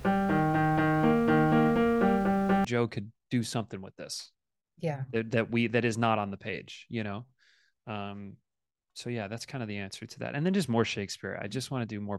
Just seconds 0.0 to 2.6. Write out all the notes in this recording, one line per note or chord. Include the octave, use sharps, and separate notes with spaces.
G3
D#3
D#3
D#3
A#3
D#3
A#3
A#3
G3
G3
G3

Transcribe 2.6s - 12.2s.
Joe could do something with this Yeah. that, that we that is not on the page. You know, um, so yeah, that's kind of the answer to that. And then just more Shakespeare. I just want to do more